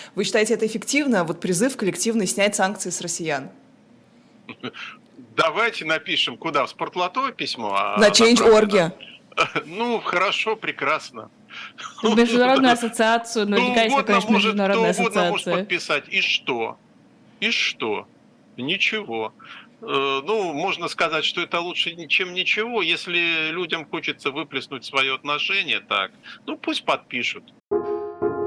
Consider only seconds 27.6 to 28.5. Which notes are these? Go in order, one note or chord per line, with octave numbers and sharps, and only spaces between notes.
F4 G#4
F4 G#4